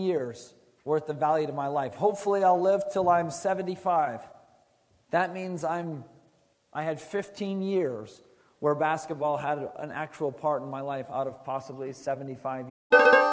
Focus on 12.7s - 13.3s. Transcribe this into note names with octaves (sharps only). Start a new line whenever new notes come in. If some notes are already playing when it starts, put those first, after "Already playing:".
D4 G#4 B4 D5 G5
C5
B4
C5